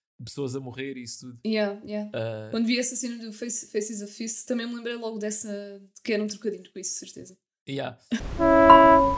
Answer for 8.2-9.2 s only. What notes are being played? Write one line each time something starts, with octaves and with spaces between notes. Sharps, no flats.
C#4 E4
B5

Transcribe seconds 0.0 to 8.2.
pessoas a morrer e isso tudo. Yeah, yeah. Uh, Quando vi essa cena do Face, Faces of Fist, também me lembrei logo dessa. de que era um trocadilho com isso, certeza. Yeah.